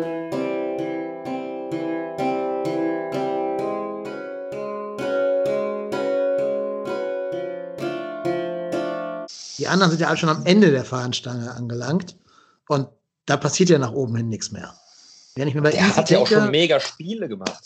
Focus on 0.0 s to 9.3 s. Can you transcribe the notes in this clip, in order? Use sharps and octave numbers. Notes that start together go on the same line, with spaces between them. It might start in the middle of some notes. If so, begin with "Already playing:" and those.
Already playing: E3
G3 C4
E3
G3 C4
E3
G3 C4
E3
G3 C4
G#3
C#4 F#4 B4
G#3
C#4 F#4 B4
G#3
C#4 F#4 B4
G#3
C#4 F#4 B4
F3
A3 D4 F4
F3
A3 D4 F4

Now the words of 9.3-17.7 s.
Die anderen sind ja alle schon am Ende der Fahnenstange angelangt. Und da passiert ja nach oben hin nichts mehr. Wenn ich mir bei der Easy hat ja auch schon mega Spiele gemacht.